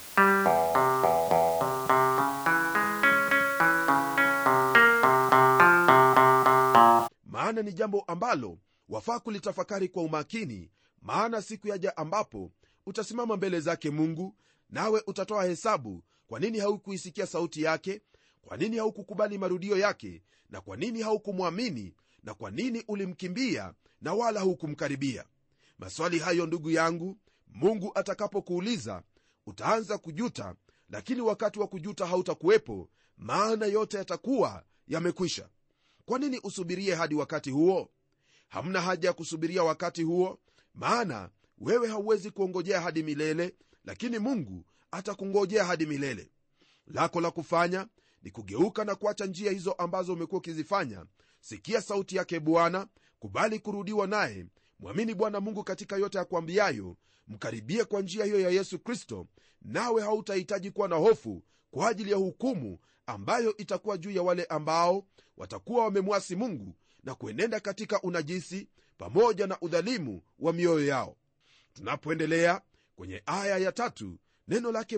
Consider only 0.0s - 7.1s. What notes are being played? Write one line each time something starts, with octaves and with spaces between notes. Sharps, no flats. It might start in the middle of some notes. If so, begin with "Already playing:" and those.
G3
E2
C3
E2
E2
C3
C3
C#3
E3
G#3
C#4
C#4
E3
C#3
C#4
C3
A#3
C3
C3
F3
C3
C3
C3
A#2